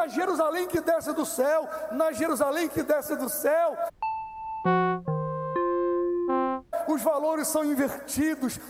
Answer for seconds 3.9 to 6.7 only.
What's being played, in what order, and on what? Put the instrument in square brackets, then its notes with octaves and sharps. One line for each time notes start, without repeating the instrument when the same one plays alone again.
[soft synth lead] A5
[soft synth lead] F3 [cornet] F#4
[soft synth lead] D#3 [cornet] C5
[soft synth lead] F4
[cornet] C4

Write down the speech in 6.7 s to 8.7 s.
os valores são invertidos.